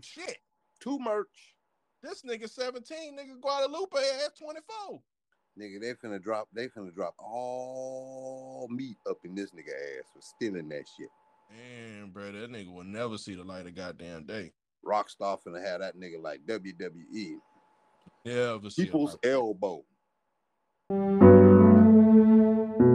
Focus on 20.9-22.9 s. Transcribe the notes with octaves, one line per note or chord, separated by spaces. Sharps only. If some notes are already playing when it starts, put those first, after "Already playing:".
Already playing: G3
G2 F#3 B3
A3
B2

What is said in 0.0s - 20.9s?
shit. Too much. This nigga 17, nigga Guadalupe at 24. Nigga, they finna drop. They finna drop all meat up in this nigga ass for stealing that shit. Damn, bro, that nigga will never see the light of goddamn day. Rockstar finna have that nigga like WWE. Yeah, People's elbow.